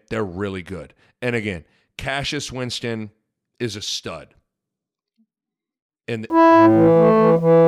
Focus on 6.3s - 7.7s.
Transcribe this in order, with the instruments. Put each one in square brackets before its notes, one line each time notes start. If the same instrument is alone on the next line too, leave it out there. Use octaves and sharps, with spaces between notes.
[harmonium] E4
A2
E3
A3
E3
E3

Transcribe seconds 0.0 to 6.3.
they're really good. And again, Cassius Winston is a stud. And